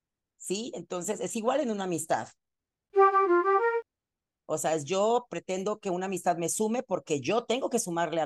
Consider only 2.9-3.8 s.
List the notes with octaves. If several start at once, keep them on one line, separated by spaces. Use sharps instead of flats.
G4
G4
F4
G4
A#4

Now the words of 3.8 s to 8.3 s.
O sea, yo pretendo que una amistad me sume porque yo tengo que sumarle a